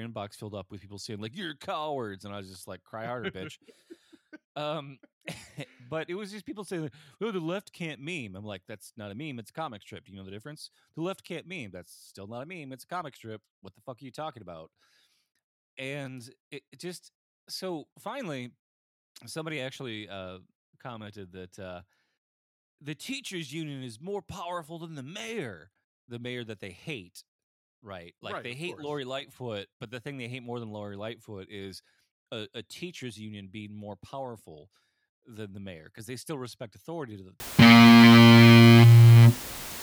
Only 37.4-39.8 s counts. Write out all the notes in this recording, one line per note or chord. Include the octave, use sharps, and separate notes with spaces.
A#2 A#3